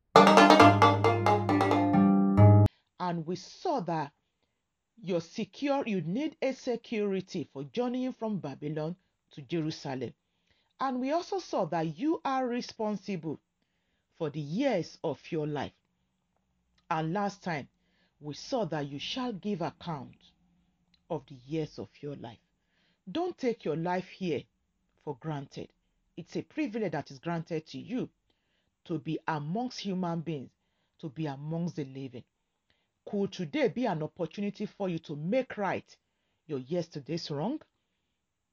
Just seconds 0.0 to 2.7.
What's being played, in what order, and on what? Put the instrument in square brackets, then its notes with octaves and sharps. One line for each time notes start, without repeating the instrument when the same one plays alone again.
[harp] G3 [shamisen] A#3 D4
[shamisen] D#4
D4 F4
D#4
[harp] G#2 [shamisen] D4 F4
[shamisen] A#3 D4
[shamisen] A#3 [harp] F4
[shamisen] G#3
[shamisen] G3 [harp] D4
[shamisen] G3
F3
[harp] G3
G#2